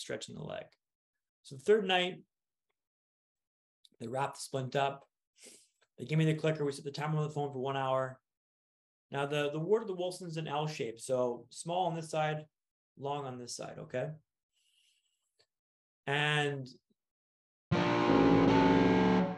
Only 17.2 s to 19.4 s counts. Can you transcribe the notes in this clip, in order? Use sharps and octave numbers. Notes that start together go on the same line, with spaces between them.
F3 D4
A1
F#3 A4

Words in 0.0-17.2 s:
stretching the leg. So the third night, they wrapped the splint up. They gave me the clicker. We set the timer on the phone for one hour. Now the, the word of the Wolfson's an L shape. So small on this side, long on this side, okay? And